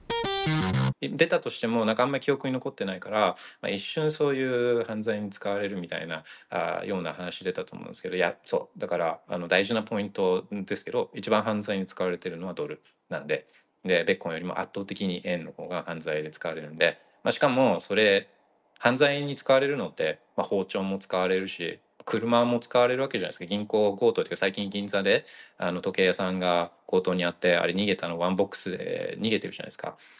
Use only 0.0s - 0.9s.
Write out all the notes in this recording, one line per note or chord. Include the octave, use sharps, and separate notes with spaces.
A#4
G4
D#3
F#2
C2